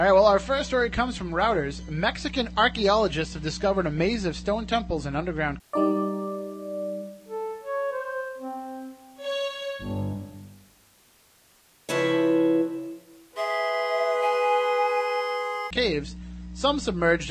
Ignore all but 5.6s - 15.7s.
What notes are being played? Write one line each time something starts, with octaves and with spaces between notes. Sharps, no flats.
G3 D#4 D5
A4
C#5
C5
C4
C#5
G1
F2 C#3 F3 E4 B4 C#5
G#4 B4 E5 C6
G#5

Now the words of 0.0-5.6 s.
right. Well, our first story comes from Reuters. Mexican archaeologists have discovered a maze of stone temples and underground